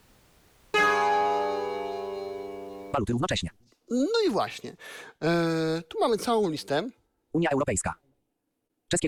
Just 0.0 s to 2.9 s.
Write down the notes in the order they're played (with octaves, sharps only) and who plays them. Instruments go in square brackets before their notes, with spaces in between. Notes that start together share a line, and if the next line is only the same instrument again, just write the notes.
[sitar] G2 G#4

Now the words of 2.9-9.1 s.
waluty równocześnie. No i właśnie. Tu mamy całą listę. Unia Europejska. Czeskie